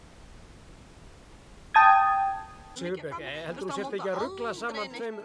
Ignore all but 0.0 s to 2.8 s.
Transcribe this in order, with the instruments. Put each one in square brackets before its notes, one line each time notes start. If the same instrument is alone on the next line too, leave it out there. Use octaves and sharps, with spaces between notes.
[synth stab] G5 A5 D#6 G#6